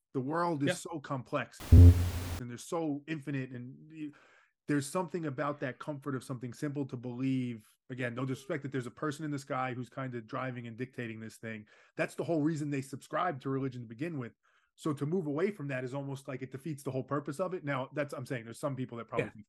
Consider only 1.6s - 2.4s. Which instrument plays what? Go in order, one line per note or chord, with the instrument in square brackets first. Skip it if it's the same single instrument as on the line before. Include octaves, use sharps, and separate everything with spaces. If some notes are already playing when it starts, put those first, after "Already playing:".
[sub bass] E2
F2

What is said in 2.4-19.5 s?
and they're so infinite, and there's something about that comfort of something simple to believe. Again, no disrespect that there's a person in the sky who's kind of driving and dictating this thing. That's the whole reason they subscribe to religion to begin with. So to move away from that is almost like it defeats the whole purpose of it. Now, that's I'm saying there's some people that probably yeah. think